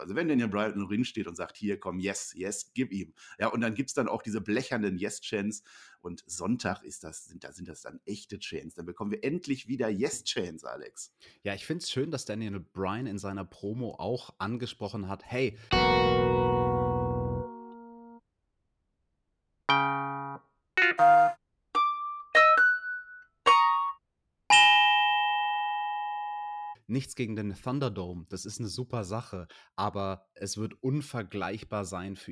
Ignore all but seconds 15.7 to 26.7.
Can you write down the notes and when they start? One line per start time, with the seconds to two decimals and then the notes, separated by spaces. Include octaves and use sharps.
15.73 E1 B1 A2 A#3 F#4 B4
19.69 C#3 G5
20.77 F4 F#4
20.99 D#3 F5
21.75 D6
22.35 D#5 E6
22.57 F#6
23.46 A#5 C#6 D#6
24.50 G#5 B5 A#6 E7 G7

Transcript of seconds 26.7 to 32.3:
nichts gegen den Thunderdome, das ist eine super Sache, aber es wird unvergleichbar sein für